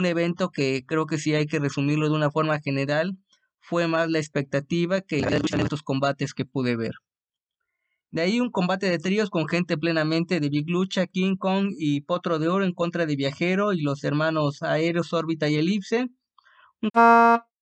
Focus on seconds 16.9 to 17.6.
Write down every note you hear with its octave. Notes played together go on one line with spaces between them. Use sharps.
A#3